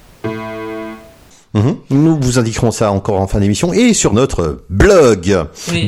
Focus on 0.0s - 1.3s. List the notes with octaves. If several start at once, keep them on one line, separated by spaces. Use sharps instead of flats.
A2